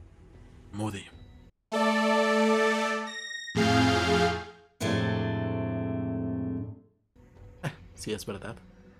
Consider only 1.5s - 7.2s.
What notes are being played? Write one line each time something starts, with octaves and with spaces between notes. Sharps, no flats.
A3 A4 D5
A#6
F2 A2 G#4 F5 G6
F2 A2 C3 G#3 A3 D4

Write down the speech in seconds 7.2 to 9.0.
Ah, sí, es verdad.